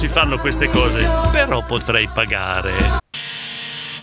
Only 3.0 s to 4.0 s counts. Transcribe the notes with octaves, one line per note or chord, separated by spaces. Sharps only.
D3 A#3